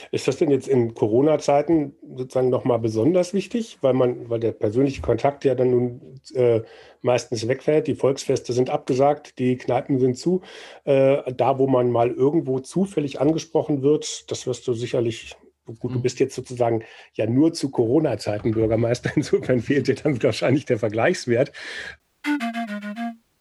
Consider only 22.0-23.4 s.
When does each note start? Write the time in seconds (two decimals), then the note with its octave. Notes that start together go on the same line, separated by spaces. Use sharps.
22.25 D4
22.40 A#3
22.54 A#3
22.68 G#3
22.82 G#3
22.96 A#3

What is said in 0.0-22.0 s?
Ist das denn jetzt in Corona-Zeiten sozusagen nochmal besonders wichtig, weil man, weil der persönliche Kontakt ja dann nun äh, meistens wegfällt, die Volksfeste sind abgesagt, die Kneipen sind zu. Äh, da, wo man mal irgendwo zufällig angesprochen wird, das wirst du sicherlich Gut, du mhm. bist jetzt sozusagen ja nur zu Corona-Zeiten Bürgermeister. Insofern fehlt dir dann wahrscheinlich der Vergleichswert.